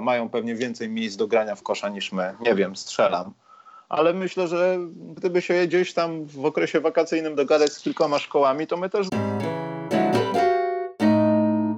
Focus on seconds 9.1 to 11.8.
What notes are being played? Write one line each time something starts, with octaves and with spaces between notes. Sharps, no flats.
G#2 G3 C4
C#3 E3
D3 F3 F#3 G#3 C4 E4
G3 C4 D#4 G4 A4 B4
F#4 G4 A4 F5 G5
A2 A3 D#4 D#5